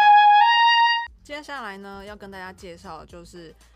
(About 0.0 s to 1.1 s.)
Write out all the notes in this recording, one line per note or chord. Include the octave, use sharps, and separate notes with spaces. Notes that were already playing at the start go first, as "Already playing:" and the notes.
Already playing: G#5
A#5